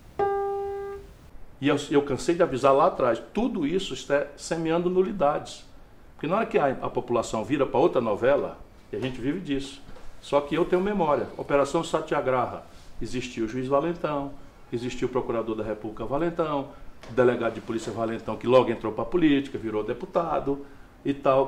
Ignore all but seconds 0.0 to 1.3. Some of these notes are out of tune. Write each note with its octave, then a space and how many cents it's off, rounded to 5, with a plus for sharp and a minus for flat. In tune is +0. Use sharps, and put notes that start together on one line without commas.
G4 +25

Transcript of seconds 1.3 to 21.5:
E eu, eu cansei de avisar lá atrás, tudo isso está semeando nulidades. Porque na hora que a, a população vira para outra novela, e a gente vive disso. Só que eu tenho memória. Operação Satyagraha. Existiu o juiz Valentão, existiu o procurador da República Valentão, o delegado de polícia Valentão, que logo entrou para a política, virou deputado e tal.